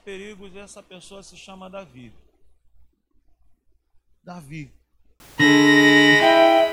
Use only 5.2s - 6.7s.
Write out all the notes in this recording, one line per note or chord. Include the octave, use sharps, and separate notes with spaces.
D3 G#3 B5 A#6
E4 E5 G5